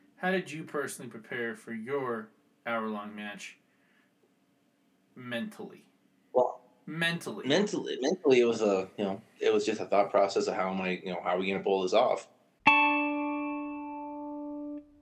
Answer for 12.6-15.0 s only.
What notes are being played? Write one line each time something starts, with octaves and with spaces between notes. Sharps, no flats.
D4 A5 C#6